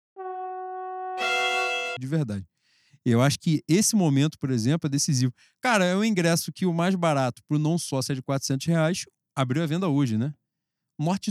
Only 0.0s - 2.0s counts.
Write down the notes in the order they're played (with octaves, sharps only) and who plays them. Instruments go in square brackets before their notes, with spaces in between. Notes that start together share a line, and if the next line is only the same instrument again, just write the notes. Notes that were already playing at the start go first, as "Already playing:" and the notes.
[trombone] F#4
[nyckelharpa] B4 F5 [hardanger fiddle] E5